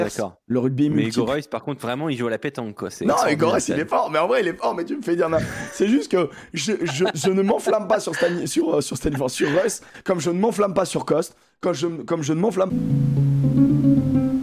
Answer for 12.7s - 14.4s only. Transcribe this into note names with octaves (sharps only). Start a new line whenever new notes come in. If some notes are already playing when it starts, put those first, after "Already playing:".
Already playing: A1 B3
C#3
C#3
D2 C4
C#4
C#3 D4
C#4
G1 C4
C4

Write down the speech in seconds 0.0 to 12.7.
d'accord. le rugby est Mais multiple. Hugo Royce, par contre, vraiment, il joue à la pétanque quoi. Non, Hugo Royce, il est fort, mais en vrai, il est fort, mais tu me fais dire. C'est juste que je, je, je ne m'enflamme pas sur, Stan, sur, euh, sur Stanford, sur Royce, comme je ne m'enflamme pas sur Coste, comme je, comme je ne m'enflamme